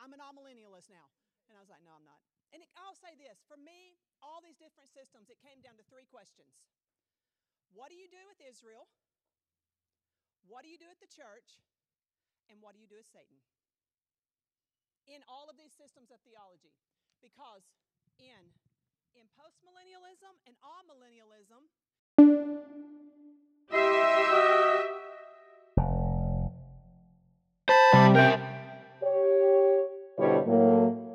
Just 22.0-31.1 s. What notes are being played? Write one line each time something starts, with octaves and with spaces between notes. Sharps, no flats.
D4
E4 G4 D#5 E5 C6
F#4 D#5
F1
C5 A5 B5
C3 G3
A#4 E5 G5
G4 C#5
B2 D3 G3 E4 C5 C#5
A2 F#3 A#3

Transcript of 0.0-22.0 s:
I'm an amillennialist now. And I was like, no, I'm not. And it, I'll say this: for me, all these different systems, it came down to three questions. What do you do with Israel? What do you do with the church? And what do you do with Satan? In all of these systems of theology, because in in postmillennialism and amillennialism,